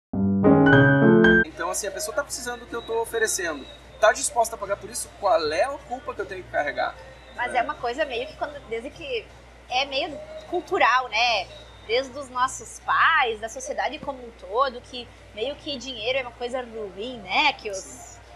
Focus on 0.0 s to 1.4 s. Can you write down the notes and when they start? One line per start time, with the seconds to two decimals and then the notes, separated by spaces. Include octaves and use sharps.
0.13 G2
0.43 D#3 G#3 C#4
0.66 F#6
0.72 C#3 G6
1.02 F3 A3
1.24 G6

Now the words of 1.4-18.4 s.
Então, assim, a pessoa está precisando do que eu estou oferecendo. Está disposta a pagar por isso? Qual é a culpa que eu tenho que carregar? Mas é, é uma coisa meio que, quando, desde que é meio cultural, né? Desde os nossos pais, da sociedade como um todo, que meio que dinheiro é uma coisa ruim, né? Que os,